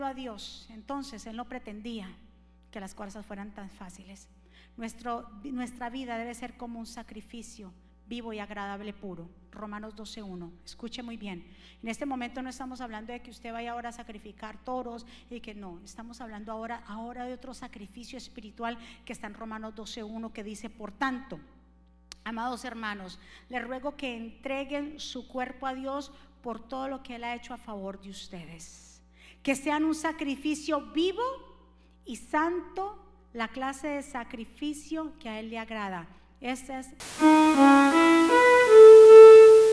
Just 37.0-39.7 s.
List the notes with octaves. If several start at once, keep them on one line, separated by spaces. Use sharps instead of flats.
D#4
C#4
E4
B4
A4
A4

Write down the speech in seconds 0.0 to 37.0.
a Dios, entonces él no pretendía que las cosas fueran tan fáciles. nuestra vida debe ser como un sacrificio vivo y agradable puro. Romanos 12.1. Escuche muy bien. En este momento no estamos hablando de que usted vaya ahora a sacrificar toros y que no. Estamos hablando ahora, ahora de otro sacrificio espiritual que está en Romanos 12.1 que dice, por tanto, amados hermanos, les ruego que entreguen su cuerpo a Dios por todo lo que Él ha hecho a favor de ustedes. Que sean un sacrificio vivo y santo, la clase de sacrificio que a Él le agrada esa es